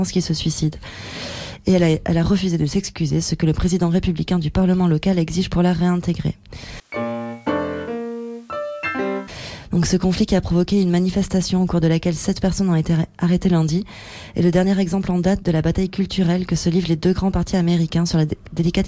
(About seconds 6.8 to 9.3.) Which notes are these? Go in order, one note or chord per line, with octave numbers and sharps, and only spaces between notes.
A#2 D5 C#7
F1 D4 A4 C5 D5 C#6
A#3
D5 E6
E6 G6 A6 C7 E7
G3 C4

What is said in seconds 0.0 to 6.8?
qui se suicident. Et elle a, refusé de s'excuser, ce que le président républicain du Parlement local exige pour la réintégrer.